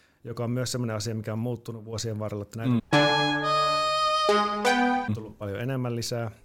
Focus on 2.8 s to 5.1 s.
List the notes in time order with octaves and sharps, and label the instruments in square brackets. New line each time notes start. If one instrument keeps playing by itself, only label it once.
[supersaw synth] D3 D4 [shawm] G#5
[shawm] D#5
[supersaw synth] G#3
B3 G5